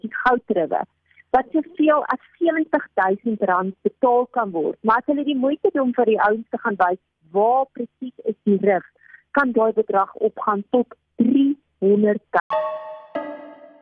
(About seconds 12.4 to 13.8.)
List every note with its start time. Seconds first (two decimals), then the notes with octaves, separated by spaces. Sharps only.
12.50 D#5 A5 C#6
13.15 D4 D5 E5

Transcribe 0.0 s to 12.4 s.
die goudrywe wat soveel as R70000 betaal kan word. Maar as hulle die moeite doen vir die ouens te gaan wys waar presies is die rif, kan daai bedrag opgaan tot 300